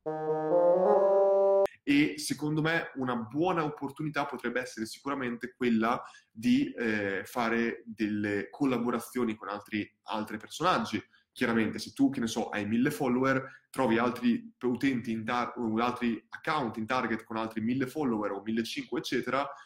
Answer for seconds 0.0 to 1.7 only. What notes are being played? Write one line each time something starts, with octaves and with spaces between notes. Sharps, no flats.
D#3
D#3
F3
F#3
G#3
G3